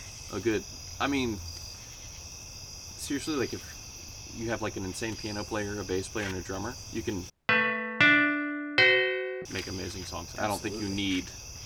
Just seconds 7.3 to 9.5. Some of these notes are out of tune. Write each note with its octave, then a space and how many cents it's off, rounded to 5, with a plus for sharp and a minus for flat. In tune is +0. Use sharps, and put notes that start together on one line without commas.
A3 +15 B4 +0 E5 +25
D4 +0 E5 +0
F#4 +15 C5 -30